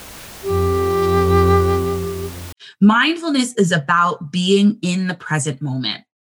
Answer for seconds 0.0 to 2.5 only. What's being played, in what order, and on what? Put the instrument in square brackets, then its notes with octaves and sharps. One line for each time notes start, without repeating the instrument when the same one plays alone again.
[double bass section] F2 [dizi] G4